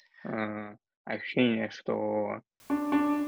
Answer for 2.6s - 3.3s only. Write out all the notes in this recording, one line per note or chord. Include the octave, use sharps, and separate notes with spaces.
D4
D4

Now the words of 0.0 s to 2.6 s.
э, ощущение, что